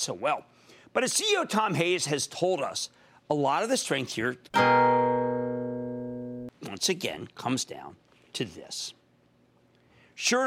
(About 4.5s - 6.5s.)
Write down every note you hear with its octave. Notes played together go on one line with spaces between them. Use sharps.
B2 G#4 A#4 G5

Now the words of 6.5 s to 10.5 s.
once again, comes down to this. Sure